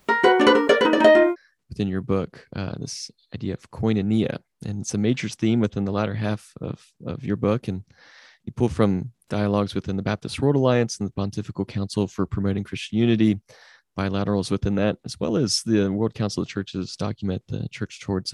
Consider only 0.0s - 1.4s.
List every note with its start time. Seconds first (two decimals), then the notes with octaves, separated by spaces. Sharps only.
0.09 A#4
0.23 F#4 B4
0.40 D4 D5
0.47 B4
0.55 A#4
0.69 A#4 D5
0.81 B4
0.85 D#4
0.93 D5
1.00 D#4 D#5
1.15 F4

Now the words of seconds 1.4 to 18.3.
within your book, uh, this idea of koinonia. And it's a major theme within the latter half of, of your book. And you pull from dialogues within the Baptist World Alliance and the Pontifical Council for Promoting Christian Unity, bilaterals within that, as well as the World Council of Churches document the church towards